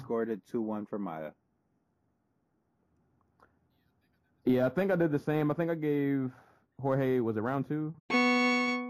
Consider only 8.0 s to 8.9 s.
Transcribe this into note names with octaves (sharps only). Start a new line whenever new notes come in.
B3 C#6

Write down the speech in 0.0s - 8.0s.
scored it 2 1 for Maia. yeah, I think I did the same. I think I gave Jorge was it round two?